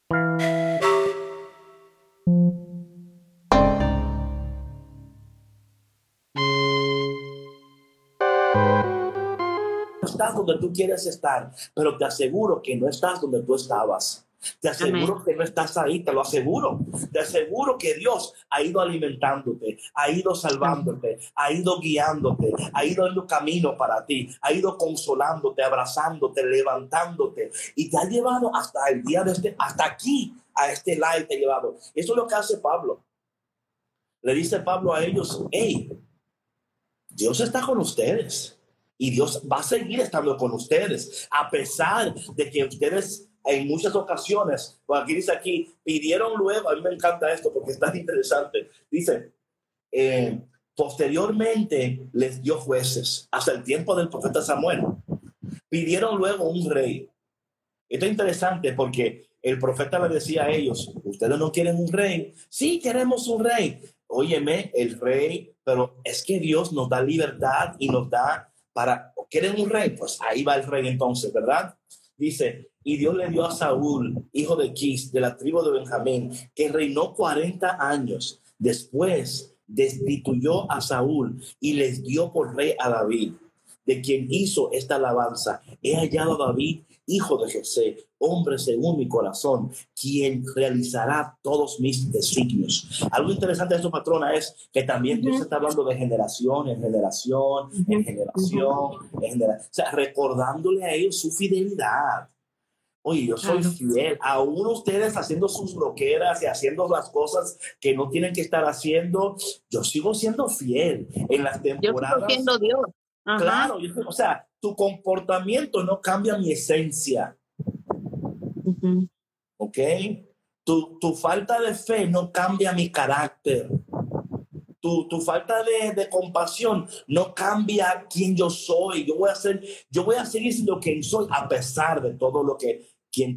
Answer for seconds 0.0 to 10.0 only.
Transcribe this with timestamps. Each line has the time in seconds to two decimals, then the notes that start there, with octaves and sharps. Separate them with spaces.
0.11 E3 F5
0.40 E5
0.81 G4 C#5 E5 A#5
2.27 F3
3.52 F1 G#2 C#3 C4 A4 D5 D#5
3.80 C2 D#4 D5 A#5
6.36 C#3 C6
8.21 G4 C5 D5 F#5
8.54 G#2 B4 C5 G5
8.84 F#4
9.15 G4
9.39 F4 C6
9.57 G#4